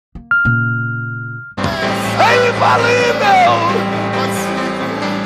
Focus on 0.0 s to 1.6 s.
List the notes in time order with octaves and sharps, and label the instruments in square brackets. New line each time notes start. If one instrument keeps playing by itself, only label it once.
[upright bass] A#3
[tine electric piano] F6
[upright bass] A#2 C#3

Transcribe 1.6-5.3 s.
É infalível.